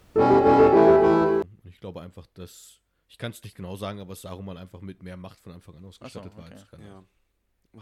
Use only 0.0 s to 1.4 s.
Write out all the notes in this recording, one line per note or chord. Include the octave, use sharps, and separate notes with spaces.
B2 G3 C#4 A4
G4
B2 G3 C#4 A4
A4
E3 A3 E4 G4
G4
E3 A3 E4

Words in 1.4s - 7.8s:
Und ich glaube einfach, dass ich kann es nicht genau sagen, aber Saruman einfach mit mehr Macht von Anfang an ausgestattet war okay. als Gandalf. Ja.